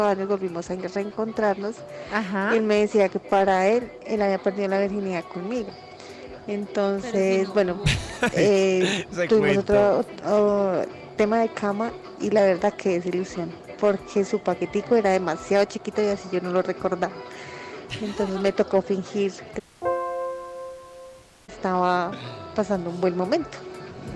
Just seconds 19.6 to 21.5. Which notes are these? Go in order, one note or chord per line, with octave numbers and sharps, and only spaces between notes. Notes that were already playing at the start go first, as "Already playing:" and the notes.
F4 C5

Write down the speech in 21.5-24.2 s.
estaba pasando un buen momento.